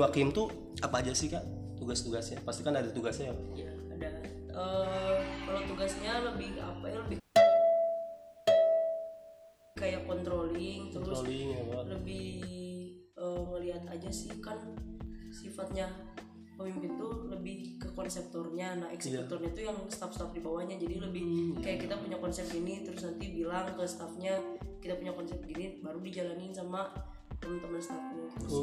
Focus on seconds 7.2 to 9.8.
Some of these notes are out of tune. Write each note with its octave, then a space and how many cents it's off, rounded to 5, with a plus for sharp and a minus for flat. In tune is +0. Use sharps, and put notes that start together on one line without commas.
E5 +20
E5 -15